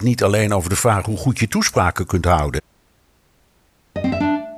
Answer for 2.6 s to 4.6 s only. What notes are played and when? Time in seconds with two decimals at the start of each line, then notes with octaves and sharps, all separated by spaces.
3.96 D#5
4.04 C4
4.12 E5
4.20 D4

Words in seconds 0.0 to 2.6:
niet alleen over de vraag hoe goed je toespraken kunt houden.